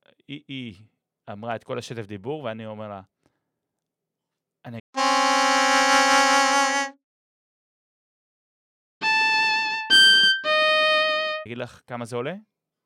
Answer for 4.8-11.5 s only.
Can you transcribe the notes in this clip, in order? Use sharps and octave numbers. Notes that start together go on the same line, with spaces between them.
C4 C#4
A5
G6
D#5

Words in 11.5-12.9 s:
אגיד לך כמה זה עולה?